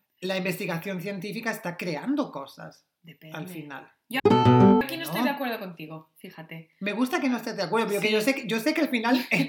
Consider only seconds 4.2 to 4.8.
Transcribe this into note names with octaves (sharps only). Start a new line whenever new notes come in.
G#4
B2 A4
B2
G3